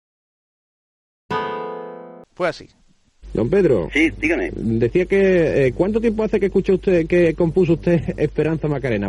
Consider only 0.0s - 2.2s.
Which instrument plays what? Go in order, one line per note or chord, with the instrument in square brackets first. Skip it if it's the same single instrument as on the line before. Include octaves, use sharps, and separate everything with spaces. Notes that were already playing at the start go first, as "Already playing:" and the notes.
[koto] F3 G#3 A3 B3 A4